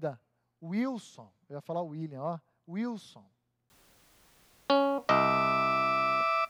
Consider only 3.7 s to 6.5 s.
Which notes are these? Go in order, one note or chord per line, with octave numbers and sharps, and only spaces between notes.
C#4
C2 D#5 E5 D6